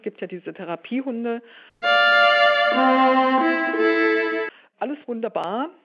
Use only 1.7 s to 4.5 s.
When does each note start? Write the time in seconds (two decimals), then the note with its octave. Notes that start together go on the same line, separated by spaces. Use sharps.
1.83 D5 F5
2.75 C4
3.41 E4
3.76 E4 A4